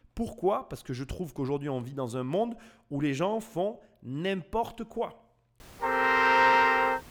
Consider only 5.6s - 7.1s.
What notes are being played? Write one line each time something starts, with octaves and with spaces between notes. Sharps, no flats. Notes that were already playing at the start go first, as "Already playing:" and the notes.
C4 G4 A4 A#4 C5 A#5